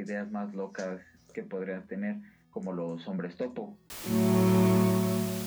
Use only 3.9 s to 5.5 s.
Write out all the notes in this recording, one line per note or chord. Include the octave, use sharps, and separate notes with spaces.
A2 F#3 A3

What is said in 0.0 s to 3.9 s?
ideas más locas que podrían tener, como los hombres topo